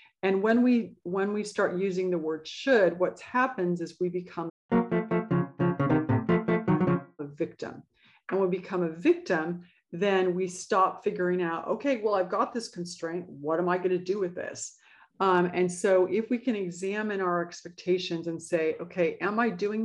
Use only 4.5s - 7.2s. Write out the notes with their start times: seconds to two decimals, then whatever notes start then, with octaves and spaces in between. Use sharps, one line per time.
4.72 F#3 A#3
4.92 F3 A3
5.11 F3 A3
5.31 C#3 F3
5.60 C#3 F3
5.80 C#3
5.90 C3 D#3
6.09 A2 C3
6.29 F3 A3
6.48 F3 A3
6.68 D#3 F#3
6.80 F#3
6.87 C#3 F3